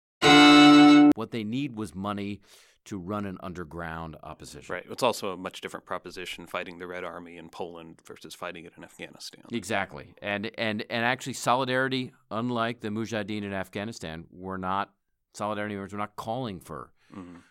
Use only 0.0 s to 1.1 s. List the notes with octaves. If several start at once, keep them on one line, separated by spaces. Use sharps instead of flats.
D3 F4 F#5 E6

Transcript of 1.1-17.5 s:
What they need was money to run an underground opposition. Right. It's also a much different proposition fighting the Red Army in Poland versus fighting it in Afghanistan. Exactly. And and and actually solidarity, unlike the Mujahideen in Afghanistan, were not solidarity members were not calling for mm-hmm.